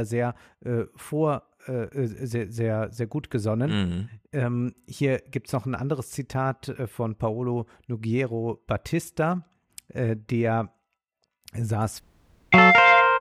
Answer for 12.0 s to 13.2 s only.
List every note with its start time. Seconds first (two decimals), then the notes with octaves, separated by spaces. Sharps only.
12.54 F#3 A4 F5
12.75 A#4 C5